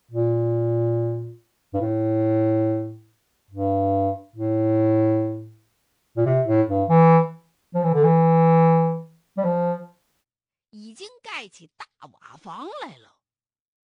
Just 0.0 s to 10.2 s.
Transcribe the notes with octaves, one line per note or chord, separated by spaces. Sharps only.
A#2
G2
A2
G2
A2
A#2
C3
A2
G2
E3
F3
E3
D3
E3
G3
F3